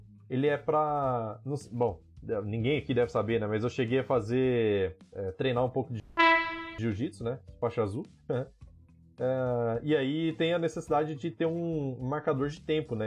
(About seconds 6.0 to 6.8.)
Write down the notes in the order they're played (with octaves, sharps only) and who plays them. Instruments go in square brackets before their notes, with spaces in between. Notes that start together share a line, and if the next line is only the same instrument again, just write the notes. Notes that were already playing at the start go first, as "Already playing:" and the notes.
[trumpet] E4